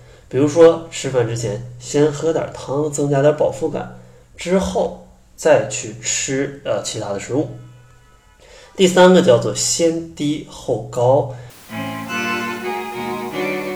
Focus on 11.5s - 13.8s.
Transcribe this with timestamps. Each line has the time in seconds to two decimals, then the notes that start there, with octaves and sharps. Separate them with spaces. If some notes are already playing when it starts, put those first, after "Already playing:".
11.68 A2 E3 C4 C#4
12.07 G2 A#2 F4 A4 E6 F#6
12.59 A3 F#4 G#4 A#4
12.90 D#2 B2 G#3 F#4 A#4
13.31 D#3 G3 D4 F#4 B4 C#5